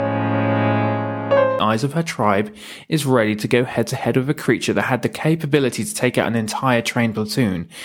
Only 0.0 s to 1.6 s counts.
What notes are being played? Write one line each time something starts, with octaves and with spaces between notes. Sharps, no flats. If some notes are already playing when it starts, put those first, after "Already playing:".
Already playing: A2 F3 G#3 C#4 C#5
C#5
C5